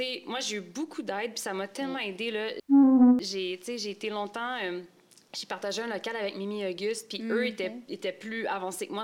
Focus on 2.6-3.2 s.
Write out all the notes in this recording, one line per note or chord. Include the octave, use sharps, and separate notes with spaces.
C#4
C4
B3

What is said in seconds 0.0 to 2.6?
Moi, j'ai eu beaucoup d'aide, puis ça m'a tellement aidé, là.